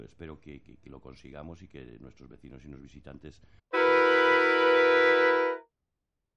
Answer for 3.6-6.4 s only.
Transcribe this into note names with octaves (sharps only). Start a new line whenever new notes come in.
E4 F#4 A#4 B4